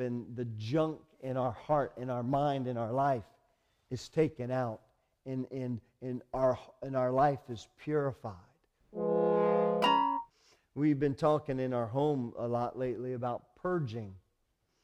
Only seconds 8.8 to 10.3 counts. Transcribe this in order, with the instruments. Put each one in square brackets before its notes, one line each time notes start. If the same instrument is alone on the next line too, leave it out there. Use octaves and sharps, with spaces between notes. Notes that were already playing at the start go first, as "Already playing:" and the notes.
[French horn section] F3 G#3 [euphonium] B4
[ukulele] C#4 A#5 B5